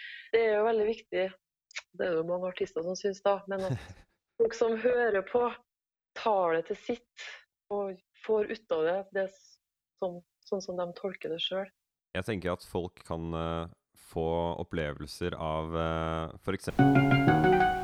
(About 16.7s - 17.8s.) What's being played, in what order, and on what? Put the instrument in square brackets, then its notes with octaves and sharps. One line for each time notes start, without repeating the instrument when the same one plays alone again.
[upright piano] C#3 [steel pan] F#5
[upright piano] C#3 [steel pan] F5
[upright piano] C#3 [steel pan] F5
[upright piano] D#2 [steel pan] F#5
[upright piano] F#3 [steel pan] F#5
[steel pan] G5
F#5